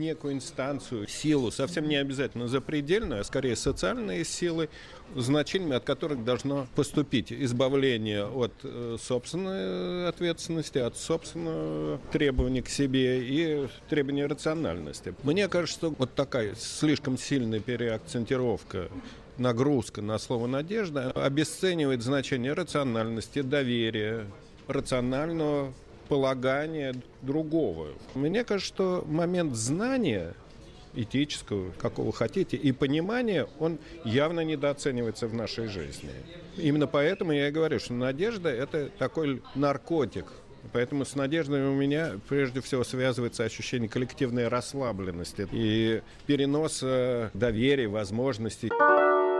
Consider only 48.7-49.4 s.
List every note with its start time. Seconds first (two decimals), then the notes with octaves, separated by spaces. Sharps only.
48.71 A#4
48.79 D4
48.88 F#4
48.97 E5